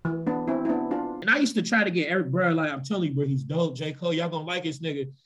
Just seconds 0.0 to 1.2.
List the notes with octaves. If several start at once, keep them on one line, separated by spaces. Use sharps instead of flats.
E3
B3 D4
C4 E4
E4
B3 D4
D4 F4